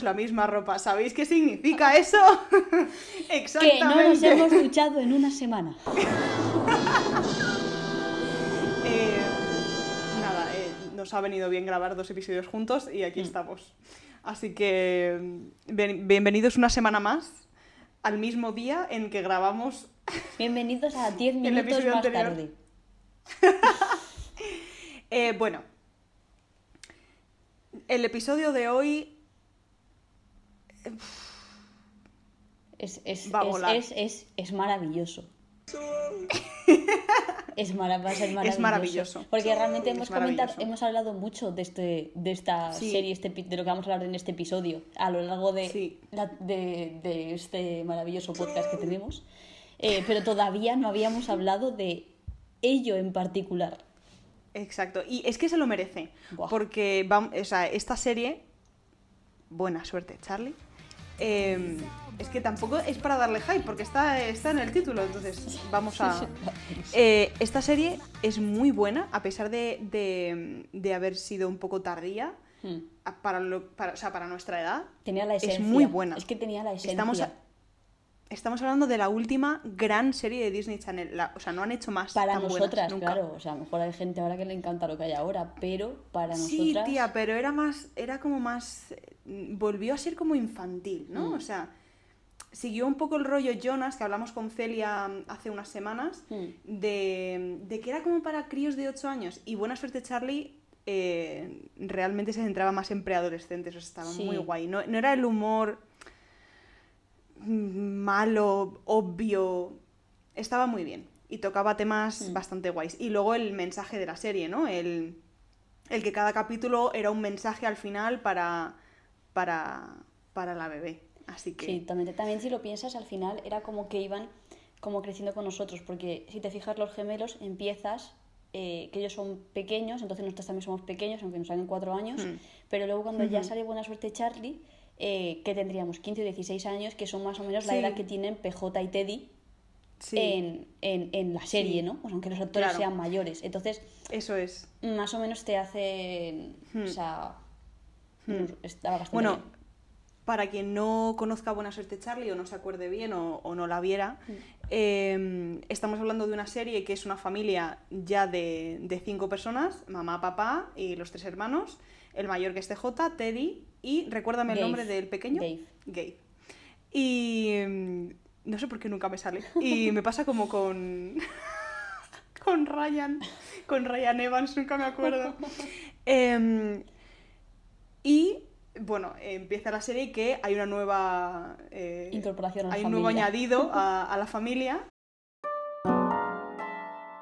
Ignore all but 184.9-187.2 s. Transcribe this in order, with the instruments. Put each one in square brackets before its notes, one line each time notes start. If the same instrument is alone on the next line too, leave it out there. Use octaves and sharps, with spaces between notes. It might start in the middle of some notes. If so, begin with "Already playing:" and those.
[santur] D5
[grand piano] F#3 B3 [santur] G#3 D4 F#5
[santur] F5 [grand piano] A#5
[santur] E5 A5 C6